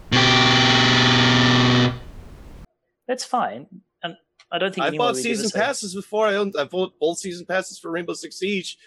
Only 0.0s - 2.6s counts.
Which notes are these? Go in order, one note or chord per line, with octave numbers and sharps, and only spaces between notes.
B2 G4